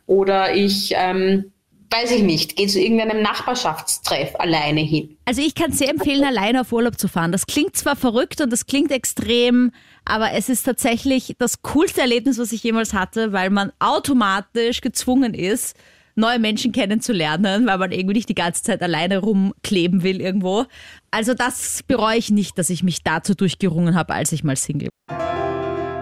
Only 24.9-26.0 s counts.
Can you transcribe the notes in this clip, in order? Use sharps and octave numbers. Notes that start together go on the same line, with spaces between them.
F2 C3 E3 F4
E4
F4
G4
F4
E4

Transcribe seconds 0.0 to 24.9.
Oder ich ähm, weiß ich nicht, gehe zu irgendeinem Nachbarschaftstreff alleine hin. Also ich kann sehr empfehlen, alleine auf Urlaub zu fahren. Das klingt zwar verrückt und das klingt extrem, aber es ist tatsächlich das coolste Erlebnis, was ich jemals hatte, weil man automatisch gezwungen ist, neue Menschen kennenzulernen, weil man irgendwie nicht die ganze Zeit alleine rumkleben will irgendwo. Also das bereue ich nicht, dass ich mich dazu durchgerungen habe, als ich mal Single